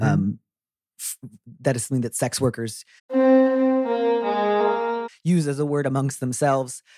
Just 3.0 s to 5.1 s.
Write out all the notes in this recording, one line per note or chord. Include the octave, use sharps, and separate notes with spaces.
C4
C4
A#3
G#3
A#3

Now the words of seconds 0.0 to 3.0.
um, that is something that sex workers